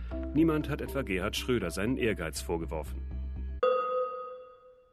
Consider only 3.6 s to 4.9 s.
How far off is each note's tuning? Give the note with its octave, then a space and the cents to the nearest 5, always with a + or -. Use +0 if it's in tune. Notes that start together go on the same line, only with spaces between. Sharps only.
B4 +40 D#6 +10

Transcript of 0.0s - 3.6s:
Niemand hat etwa Gerhard Schröder seinen Ehrgeiz vorgeworfen.